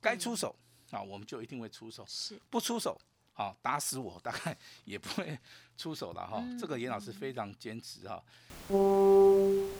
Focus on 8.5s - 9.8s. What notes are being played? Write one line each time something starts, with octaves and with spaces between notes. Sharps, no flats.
G3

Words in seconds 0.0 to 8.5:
该出手啊，我们就一定会出手。是不出手，好打死我大概也不会出手了哈。这个严老师非常坚持哈。